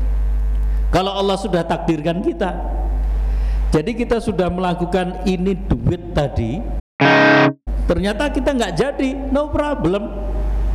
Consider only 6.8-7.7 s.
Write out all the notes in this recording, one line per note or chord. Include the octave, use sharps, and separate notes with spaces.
C#3 D#4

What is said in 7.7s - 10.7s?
ternyata kita nggak jadi. No problem.